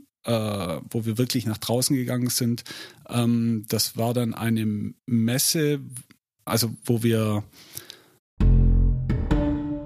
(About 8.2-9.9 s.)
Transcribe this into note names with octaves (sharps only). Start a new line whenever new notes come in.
F1
D#1
D3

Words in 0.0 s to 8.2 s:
äh, wo wir wirklich nach draußen gegangen sind. Ähm, das war dann eine Messe, also wo wir